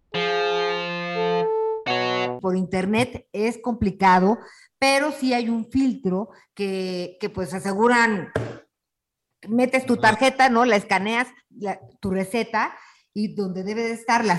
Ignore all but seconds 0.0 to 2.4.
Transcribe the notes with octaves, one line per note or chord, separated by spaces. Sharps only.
F3 G#4
A4
B2 F#4 C#5